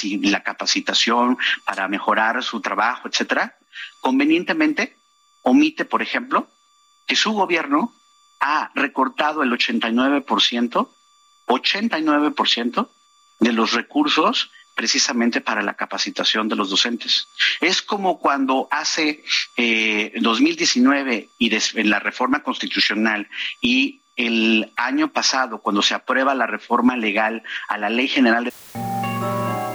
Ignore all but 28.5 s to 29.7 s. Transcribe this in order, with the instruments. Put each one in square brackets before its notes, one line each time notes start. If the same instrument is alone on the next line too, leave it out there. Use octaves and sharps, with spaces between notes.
[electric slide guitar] A#2 F#3 G#3 [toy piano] G5
[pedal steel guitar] C#5
[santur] G3 [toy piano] E4 E6
[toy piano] D4 D#5 F#5